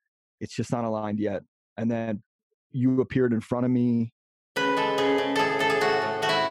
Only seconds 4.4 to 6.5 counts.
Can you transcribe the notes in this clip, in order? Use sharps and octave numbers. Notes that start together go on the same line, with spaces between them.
C#3 B4
G#3 A4
C#3 G#4
C#3
A2 G#4 A4
A2 A4
G#4
A2 F#4
A2
A3 F#4
E4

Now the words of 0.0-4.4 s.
It's just not aligned yet. And then you appeared in front of me